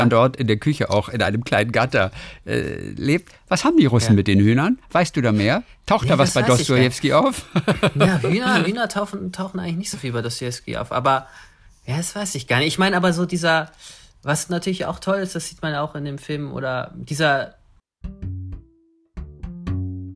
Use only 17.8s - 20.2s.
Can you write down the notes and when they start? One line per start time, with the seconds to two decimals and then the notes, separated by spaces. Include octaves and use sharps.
18.04 G3
18.22 F#2
18.52 E4
19.17 D2
19.43 F3
19.67 F#2